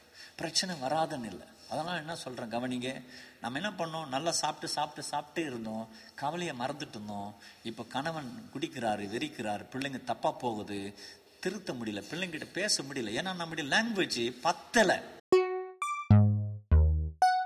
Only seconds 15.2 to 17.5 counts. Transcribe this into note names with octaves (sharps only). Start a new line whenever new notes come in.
F#4
D6
G#2
D#2
F#5